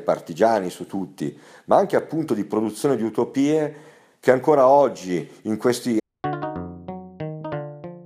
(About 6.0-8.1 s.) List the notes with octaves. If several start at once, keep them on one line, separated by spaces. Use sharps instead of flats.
D3 F#4
F4
D#4 F#4
F2
F#3
D#3
D#4
D3 D4 F4
F3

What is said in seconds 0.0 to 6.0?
partigiani su tutti, ma anche appunto di produzione di utopie, che ancora oggi, in questi